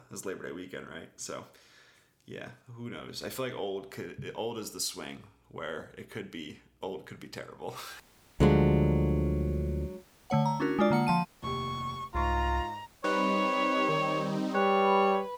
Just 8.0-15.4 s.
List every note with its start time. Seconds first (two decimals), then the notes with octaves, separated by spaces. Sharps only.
8.40 D2 D3 F3 F#3 G#3 D4
10.30 D3 A3 C#5 F#5
10.45 A#5
10.60 C#4 D4 E4 F#4 A#4
10.79 G#3 D4 F4 D5
10.90 D3 A#3 F#5 C#7
11.07 F3 A5 D#7
11.43 F1 D#2 G4 C#6
12.14 C2 G#2 F4 A#5 C#6
13.04 G3 C4 D#4 B4 C#5
13.89 D#3
14.54 G3 B4 C#5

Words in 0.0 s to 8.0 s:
is Labor Day weekend, right? So yeah, who knows? I feel like old could old is the swing where it could be old could be terrible.